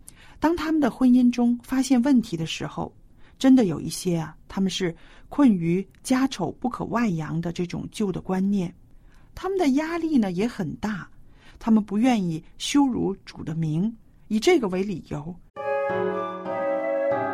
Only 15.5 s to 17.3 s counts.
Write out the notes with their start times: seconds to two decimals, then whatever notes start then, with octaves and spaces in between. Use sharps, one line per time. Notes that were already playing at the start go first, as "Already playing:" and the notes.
15.56 G#4 C#5 D5 G#5
15.89 F#3 E4 F#4
16.09 D6
16.45 C4 D#4 C#5 E5
17.11 C#3 G4 G#4